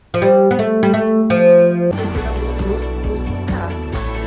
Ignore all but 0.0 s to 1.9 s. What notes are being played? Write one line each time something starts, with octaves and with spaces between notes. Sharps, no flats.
F3
G3
B3
A3
G3
A3
F3